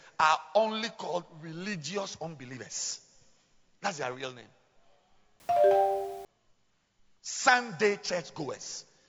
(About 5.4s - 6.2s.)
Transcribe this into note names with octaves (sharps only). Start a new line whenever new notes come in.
F5
D5
G4
G5